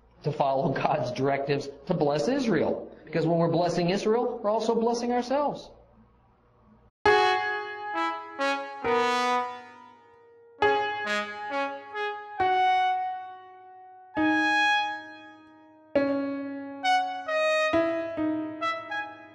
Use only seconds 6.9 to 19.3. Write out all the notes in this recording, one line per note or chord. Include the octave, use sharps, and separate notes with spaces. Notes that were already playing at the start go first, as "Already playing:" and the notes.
F#4 G#4
E4
C#4
B3 A#4
C#4 G#4
G#3
C#4
G#4
F#4 F#5
D#4 G#5
C#4
F#5
D#5
E4
D#4
E5
G#5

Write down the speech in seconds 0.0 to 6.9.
to follow God's directives to bless Israel. Because when we're blessing Israel, we're also blessing ourselves.